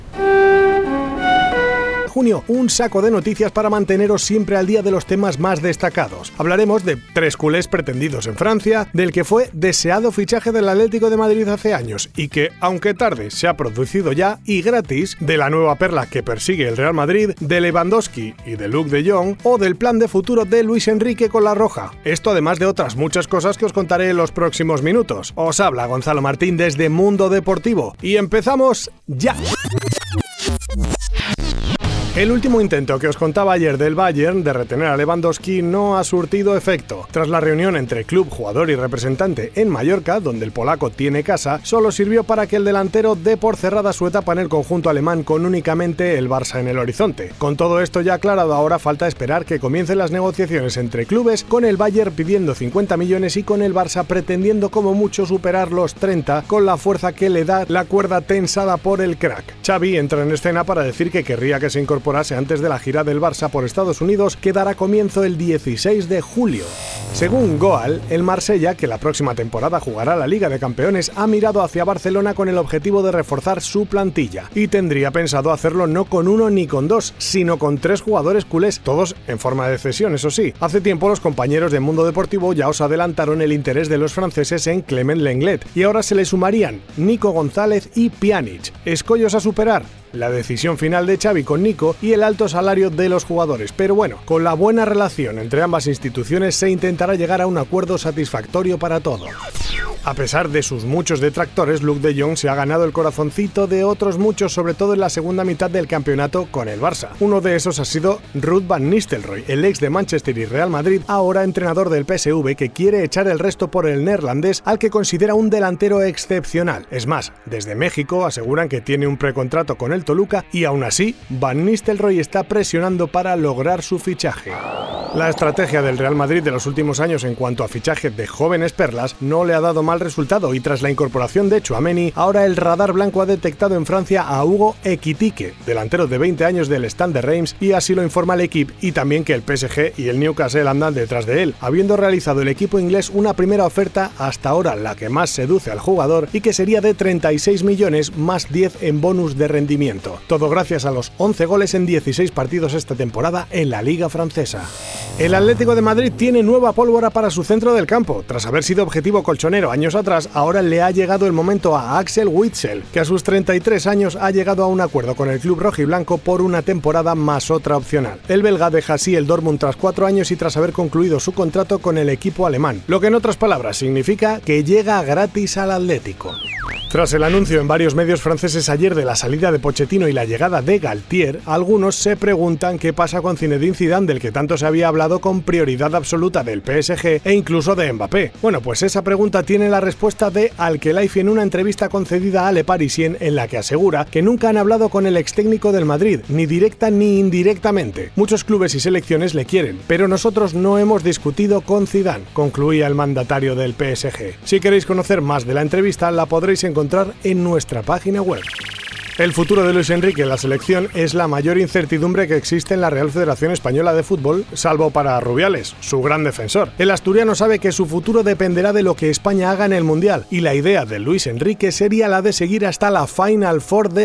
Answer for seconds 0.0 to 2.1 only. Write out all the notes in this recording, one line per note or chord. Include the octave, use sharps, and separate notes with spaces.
G4
C#4
F#5
B4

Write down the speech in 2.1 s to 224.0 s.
junio un saco de noticias para manteneros siempre al día de los temas más destacados. Hablaremos de tres culés pretendidos en Francia, del que fue deseado fichaje del Atlético de Madrid hace años y que, aunque tarde, se ha producido ya y gratis, de la nueva perla la que persigue el Real Madrid, de Lewandowski y de Luke de Jong o del plan de futuro de Luis Enrique con la Roja. Esto además de otras muchas cosas que os contaré en los próximos minutos. Os habla Gonzalo Martín desde Mundo Deportivo y empezamos ya. El último intento que os contaba ayer del Bayern de retener a Lewandowski no ha surtido efecto. Tras la reunión entre club, jugador y representante en Mallorca, donde el polaco tiene casa, solo sirvió para que el delantero dé por cerrada su etapa en el conjunto alemán con únicamente el Barça en el horizonte. Con todo esto ya aclarado, ahora falta esperar que comiencen las negociaciones entre clubes, con el Bayern pidiendo 50 millones y con el Barça pretendiendo como mucho superar los 30 con la fuerza que le da la cuerda tensada por el crack. Xavi entra en escena para decir que querría que se incorpore antes de la gira del Barça por Estados Unidos que dará comienzo el 16 de julio. Según Goal, el Marsella, que la próxima temporada jugará la Liga de Campeones, ha mirado hacia Barcelona con el objetivo de reforzar su plantilla y tendría pensado hacerlo no con uno ni con dos, sino con tres jugadores culés, todos en forma de cesión, eso sí. Hace tiempo los compañeros de Mundo Deportivo ya os adelantaron el interés de los franceses en Clement Lenglet y ahora se le sumarían Nico González y Pjanic. Escollos a superar la decisión final de Xavi con Nico y el alto salario de los jugadores. Pero bueno, con la buena relación entre ambas instituciones se intentará llegar a un acuerdo satisfactorio para todos. A pesar de sus muchos detractores, Luke de Jong se ha ganado el corazoncito de otros muchos, sobre todo en la segunda mitad del campeonato con el Barça. Uno de esos ha sido Ruth Van Nistelrooy, el ex de Manchester y Real Madrid, ahora entrenador del PSV, que quiere echar el resto por el neerlandés, al que considera un delantero excepcional. Es más, desde México aseguran que tiene un precontrato con el Toluca y aún así, Van Nistelrooy está presionando para lograr su fichaje. La estrategia del Real Madrid de los últimos años en cuanto a fichaje de jóvenes perlas no le ha dado mal resultado y tras la incorporación de Chouameni, ahora el radar blanco ha detectado en Francia a Hugo Equitique, delantero de 20 años del stand de Reims y así lo informa el equipo y también que el PSG y el Newcastle andan detrás de él, habiendo realizado el equipo inglés una primera oferta hasta ahora la que más seduce al jugador y que sería de 36 millones más 10 en bonus de rendimiento. Todo gracias a los 11 goles en 16 partidos esta temporada en la liga francesa. El Atlético de Madrid tiene nueva pólvora para su centro del campo. Tras haber sido objetivo colchonero años atrás, ahora le ha llegado el momento a Axel Witzel, que a sus 33 años ha llegado a un acuerdo con el club rojiblanco por una temporada más otra opcional. El belga deja así el Dortmund tras cuatro años y tras haber concluido su contrato con el equipo alemán, lo que en otras palabras significa que llega gratis al Atlético. Tras el anuncio en varios medios franceses ayer de la salida de Pochettino y la llegada de Galtier, algunos se preguntan qué pasa con Zinedine Zidane del que tanto se había hablado con prioridad absoluta del PSG e incluso de Mbappé. Bueno, pues esa pregunta tiene la respuesta de Alkelaifi en una entrevista concedida a Le Parisien en la que asegura que nunca han hablado con el ex técnico del Madrid, ni directa ni indirectamente. Muchos clubes y selecciones le quieren, pero nosotros no hemos discutido con Zidane, concluía el mandatario del PSG. Si queréis conocer más de la entrevista, la podréis encontrar en nuestra página web. El futuro de Luis Enrique en la selección es la mayor incertidumbre que existe en la Real Federación Española de Fútbol, salvo para Rubiales, su gran defensor. El asturiano sabe que su futuro dependerá de lo que España haga en el Mundial, y la idea de Luis Enrique sería la de seguir hasta la Final Four de